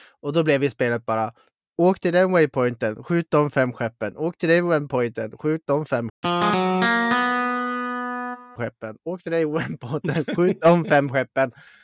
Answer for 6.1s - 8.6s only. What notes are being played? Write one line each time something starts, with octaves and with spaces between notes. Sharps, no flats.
F3
G#3
F#3
A#3
B3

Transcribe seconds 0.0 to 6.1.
Och då blev i spelet bara, åk till den waypointen, skjut de fem skeppen, åk till den waypointen, skjut de fem